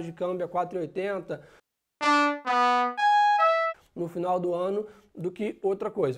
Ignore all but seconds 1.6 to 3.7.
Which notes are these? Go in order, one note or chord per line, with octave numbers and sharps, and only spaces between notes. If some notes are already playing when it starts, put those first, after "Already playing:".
D4
B3
G#5
E5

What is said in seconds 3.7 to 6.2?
no final do ano do que outra coisa.